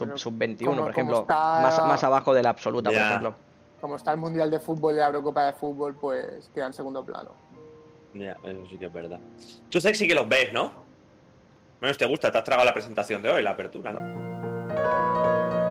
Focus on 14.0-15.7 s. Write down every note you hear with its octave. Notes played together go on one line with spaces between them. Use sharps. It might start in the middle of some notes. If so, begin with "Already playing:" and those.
Already playing: A#2 F3 F5
A#2
A#2
A#2 D#5
C#5
B4
C#5
F3
D#5
A#2 C#5
F3 D#5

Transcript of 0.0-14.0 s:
pero sub, 21 como- por como ejemplo. está- Más, más abajo de la absoluta, por ejemplo. Como está el Mundial de Fútbol y la Eurocopa de Fútbol, pues queda en segundo plano. Ya, eso sí que es verdad. Tú sé que sí que los ves, ¿no? Menos te gusta, te has tragado la presentación de hoy, la apertura, ¿no?